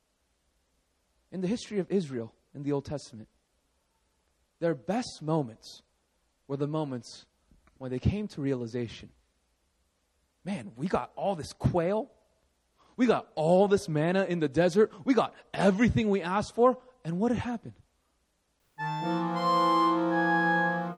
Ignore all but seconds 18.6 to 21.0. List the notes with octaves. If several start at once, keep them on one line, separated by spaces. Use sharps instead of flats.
D#3 A5
E3 F3 A#3
C6
G#5